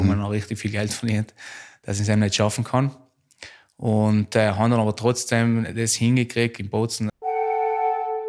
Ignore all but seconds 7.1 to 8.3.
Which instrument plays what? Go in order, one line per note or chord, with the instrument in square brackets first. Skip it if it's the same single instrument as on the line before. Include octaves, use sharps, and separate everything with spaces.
[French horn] A4 [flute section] F#5 G5